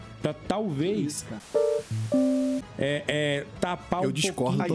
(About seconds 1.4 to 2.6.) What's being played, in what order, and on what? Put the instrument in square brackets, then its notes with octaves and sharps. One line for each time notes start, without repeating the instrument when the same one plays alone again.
[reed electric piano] A4 A#4 D5
A2
C4 D5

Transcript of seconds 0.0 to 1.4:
Pra talvez